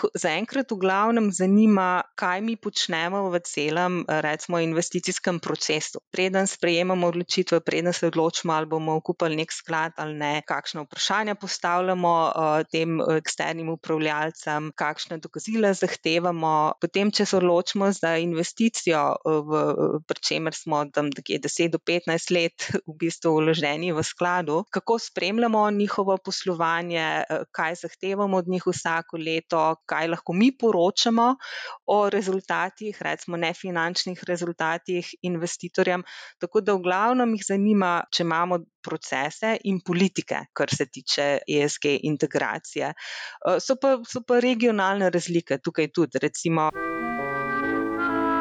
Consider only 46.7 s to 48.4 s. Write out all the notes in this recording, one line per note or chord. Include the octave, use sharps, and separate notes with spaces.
E3 G4
A#3
C#3
C#4
A2 G4
C#4
F4
A2 E4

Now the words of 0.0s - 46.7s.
zaenkrat v glavnem zanima, kaj mi počnemo v celem, recimo, investicijskem procesu. Preden sprejemamo odločitve, preden se odločimo, ali bomo kupili nek sklad ali ne, kakšne vprašanja postavljamo uh, tem eksternim upravljalcem, kakšne dokazile zahtevamo. Potem, če se odločimo za investicijo, uh, pri čemer smo tam nekje 10 do 15 let v bistvu vloženi v skladu, kako spremljamo njihovo poslovanje, uh, kaj zahtevamo od njih vsako leto, kaj lahko mi poročamo o rezultatih, recimo nefinančnih rezultatih investitorjem. Tako da v glavnem jih zanima, če imamo procese in politike, kar se tiče ESG integracije. Eh, so pa, so pa regionalne razlike tukaj tudi. Recimo